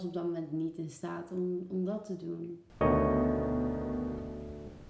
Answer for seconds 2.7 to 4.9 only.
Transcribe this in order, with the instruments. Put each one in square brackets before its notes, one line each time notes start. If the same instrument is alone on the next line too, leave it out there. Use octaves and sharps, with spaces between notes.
[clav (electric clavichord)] D2 C#5 D#5 [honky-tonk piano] B2 D#3